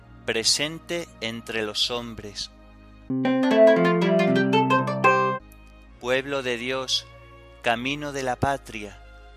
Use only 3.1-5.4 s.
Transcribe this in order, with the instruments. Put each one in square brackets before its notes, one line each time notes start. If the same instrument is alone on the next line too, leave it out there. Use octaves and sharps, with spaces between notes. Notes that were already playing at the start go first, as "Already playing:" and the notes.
Already playing: [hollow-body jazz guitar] C3
C4
[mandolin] D4
[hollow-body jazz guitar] A3 [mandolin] E4
[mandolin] E4
[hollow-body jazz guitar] F3
[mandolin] F4
[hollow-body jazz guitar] G3 [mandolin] E4
[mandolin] F4
[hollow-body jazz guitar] C3
[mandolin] G4
[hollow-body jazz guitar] C2 [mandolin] A4
[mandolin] C5
[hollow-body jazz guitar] C2
[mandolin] D5
[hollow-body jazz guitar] G4 [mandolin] C5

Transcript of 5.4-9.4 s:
Pueblo de Dios, camino de la patria,